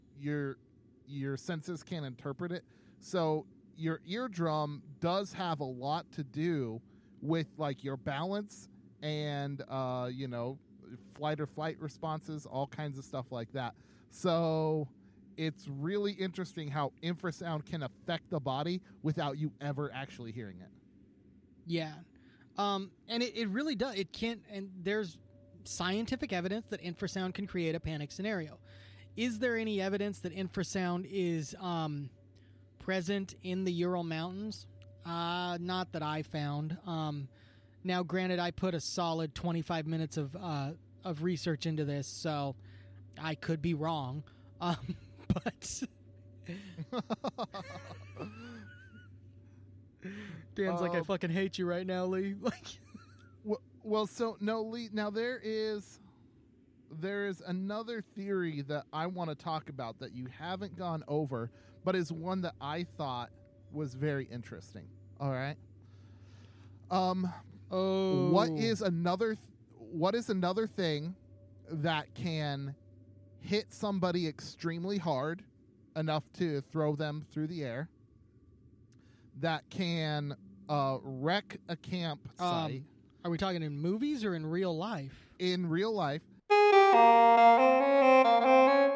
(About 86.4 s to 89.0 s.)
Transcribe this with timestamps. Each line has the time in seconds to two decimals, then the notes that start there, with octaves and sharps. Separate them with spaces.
86.51 G#4
86.72 G4
86.94 A#3
87.37 A#3
87.58 C4
87.80 C#4
88.02 C4
88.24 A#3
88.40 A#3
88.45 C4
88.67 C#4